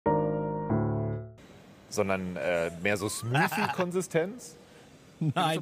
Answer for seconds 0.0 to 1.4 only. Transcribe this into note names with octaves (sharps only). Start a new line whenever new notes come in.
G#1 D4 A#4 A#5
D2 A2